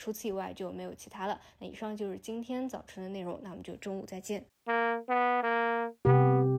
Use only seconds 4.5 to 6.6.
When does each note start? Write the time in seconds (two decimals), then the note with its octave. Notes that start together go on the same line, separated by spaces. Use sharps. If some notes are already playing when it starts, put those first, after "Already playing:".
4.68 A#3
5.09 B3
5.43 A#3
6.05 C3 B3 G4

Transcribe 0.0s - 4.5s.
除此以外就没有其他了。那以上就是今天早晨的内容，那我们就中午再见。